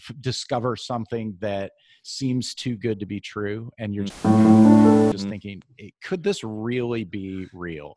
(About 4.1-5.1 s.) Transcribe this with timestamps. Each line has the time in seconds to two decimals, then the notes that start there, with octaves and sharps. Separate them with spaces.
4.25 A2
4.45 A2
4.65 D4
4.84 A4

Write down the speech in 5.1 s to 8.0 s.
just thinking, could this really be real?